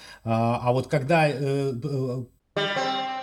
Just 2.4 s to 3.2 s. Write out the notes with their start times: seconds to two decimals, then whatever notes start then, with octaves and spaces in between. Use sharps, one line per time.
2.56 G3
2.76 C4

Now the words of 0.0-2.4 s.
А, а вот когда э, э,